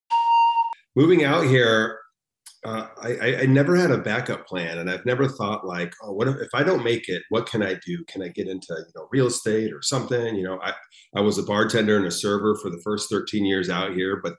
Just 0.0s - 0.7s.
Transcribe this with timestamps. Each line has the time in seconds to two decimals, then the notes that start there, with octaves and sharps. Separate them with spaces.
0.11 A#5